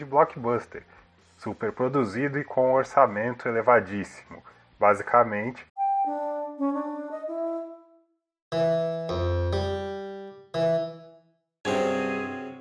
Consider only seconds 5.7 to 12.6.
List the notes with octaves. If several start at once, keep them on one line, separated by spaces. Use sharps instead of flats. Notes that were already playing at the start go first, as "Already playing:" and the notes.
G5
D4
C#4
D4
D#5
E4
E3
F2
G3
E3
G2 C3 F#3 C4 C#4 G#4 G#5